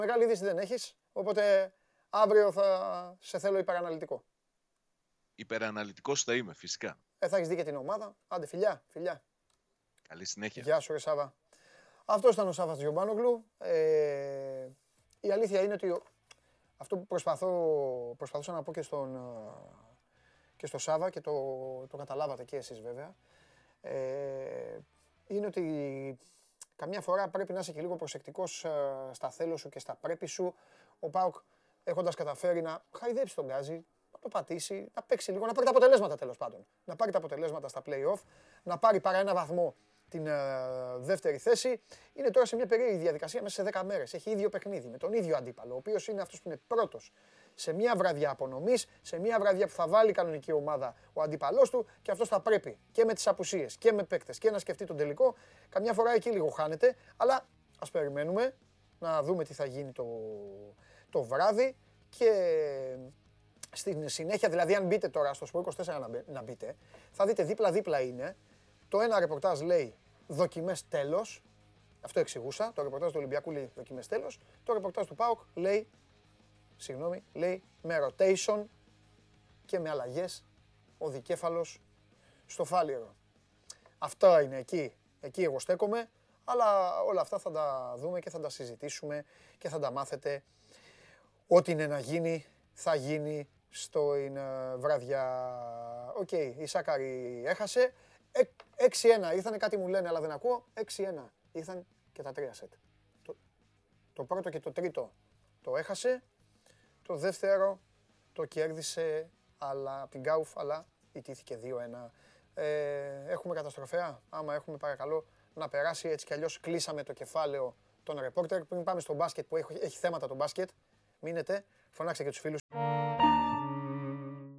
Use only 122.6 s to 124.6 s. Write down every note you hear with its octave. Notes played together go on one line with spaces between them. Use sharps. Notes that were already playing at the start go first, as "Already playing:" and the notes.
D3 A#3
D#2 D4 A5 A#5
C#3